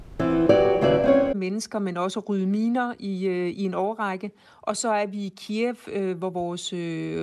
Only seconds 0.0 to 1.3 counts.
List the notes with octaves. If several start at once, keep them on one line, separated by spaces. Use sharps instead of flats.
E3 B3 C4 E4
F#3 G4 B4 D5
D#2 C#3 E4 F#4 B4 D5
C4 C#4 C#5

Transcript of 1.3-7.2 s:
mennesker, men også at rydde miner i, øh, i en årrække. Og så er vi i Kiev, hvor vores